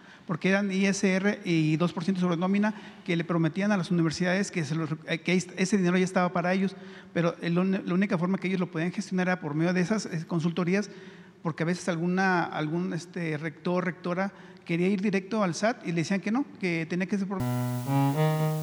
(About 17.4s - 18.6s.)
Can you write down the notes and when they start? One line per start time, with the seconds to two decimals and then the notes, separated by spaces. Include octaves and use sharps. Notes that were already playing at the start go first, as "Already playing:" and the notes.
Already playing: B2
17.88 C#3
18.16 D#3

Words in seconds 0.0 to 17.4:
porque eran ISR y 2% sobre nómina que le prometían a las universidades que, eh, que, ese dinero ya estaba para ellos, pero la única forma que ellos lo podían gestionar era por medio de esas eh, consultorías, porque a veces alguna, algún este, rector, rectora quería ir directo al SAT y le decían que no, que tenía que ser por